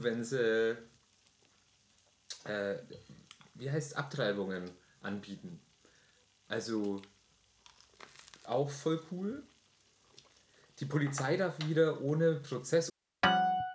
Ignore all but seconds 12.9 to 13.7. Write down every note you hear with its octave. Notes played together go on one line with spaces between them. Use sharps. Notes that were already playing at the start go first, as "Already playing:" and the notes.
F3 G3 C#4 F#5